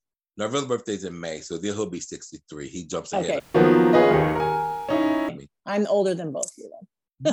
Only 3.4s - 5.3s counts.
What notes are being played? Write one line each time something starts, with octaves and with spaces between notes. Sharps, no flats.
D#3 F3 F#3 A#3 B3
C#4 F4 G#4 B4 D#5
D#2 D#3
A#4 G#5
C#4 D#4 E4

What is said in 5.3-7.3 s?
of me. I'm older than both of you then.